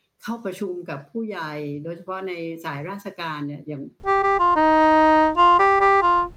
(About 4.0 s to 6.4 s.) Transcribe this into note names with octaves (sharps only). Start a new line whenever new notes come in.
G4
G4
F4
D#4
F4
G4
G4
F4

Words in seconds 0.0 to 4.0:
เข้าประชุมกับผู้ใหญ่โดยเฉพาะในสายราชการเนี่ยอย่าง